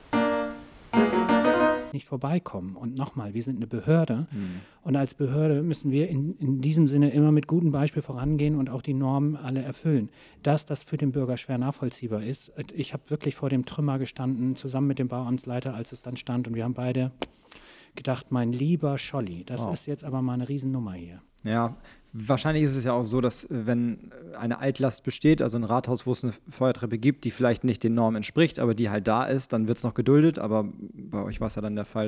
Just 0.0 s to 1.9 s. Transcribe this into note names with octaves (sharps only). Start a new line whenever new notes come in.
A#3 D4
A#3
G#3 B3
F#3 A#3
A#3 D4
B3 D#4
F4
B3 D#4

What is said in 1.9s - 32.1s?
nicht vorbeikommen. Und nochmal, wir sind eine Behörde mhm. und als Behörde müssen wir in, in diesem Sinne immer mit gutem Beispiel vorangehen und auch die Normen alle erfüllen. Dass das für den Bürger schwer nachvollziehbar ist. Ich habe wirklich vor dem Trümmer gestanden, zusammen mit dem Bauamtsleiter, als es dann stand und wir haben beide gedacht, mein lieber Scholli, das wow. ist jetzt aber mal eine Riesennummer hier. Ja, wahrscheinlich ist es ja auch so, dass äh, wenn eine Altlast besteht, also ein Rathaus, wo es eine Feuertreppe gibt, die vielleicht nicht den Normen entspricht, aber die halt da ist, dann wird es noch geduldet. Aber bei euch war es ja dann der Fall,